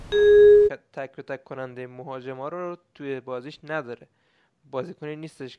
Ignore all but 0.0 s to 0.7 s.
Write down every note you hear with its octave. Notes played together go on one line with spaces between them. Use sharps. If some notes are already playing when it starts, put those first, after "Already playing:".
G#4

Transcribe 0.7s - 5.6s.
تک تک کننده مهاجما رو توی بازیش نداره. بازیکنی نیستش